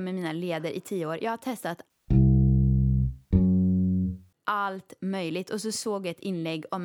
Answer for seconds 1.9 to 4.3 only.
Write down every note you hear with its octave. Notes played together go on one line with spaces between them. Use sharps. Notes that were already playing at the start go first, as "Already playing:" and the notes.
C2
F#2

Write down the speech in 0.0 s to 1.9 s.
med mina leder i tio år. Jag har testat